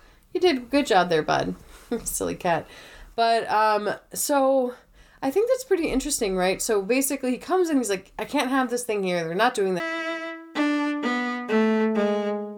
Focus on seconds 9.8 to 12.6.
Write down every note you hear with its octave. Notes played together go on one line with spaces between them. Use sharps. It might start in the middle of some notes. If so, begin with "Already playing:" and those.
Already playing: E4
D4
B3
A3
G#3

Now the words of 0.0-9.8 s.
You did a good job there, bud. Silly cat. But, um, so I think that's pretty interesting, right? So basically, he comes in, he's like, I can't have this thing here. They're not doing that.